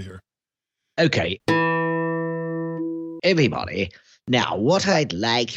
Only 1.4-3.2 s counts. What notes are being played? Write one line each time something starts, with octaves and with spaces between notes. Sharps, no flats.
E3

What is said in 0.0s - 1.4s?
here. Okay,